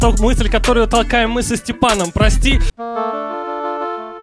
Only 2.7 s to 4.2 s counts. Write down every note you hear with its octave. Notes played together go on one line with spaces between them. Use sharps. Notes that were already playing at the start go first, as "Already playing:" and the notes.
A#3
A3 A4
D4
F4
D4
F4
F4
A3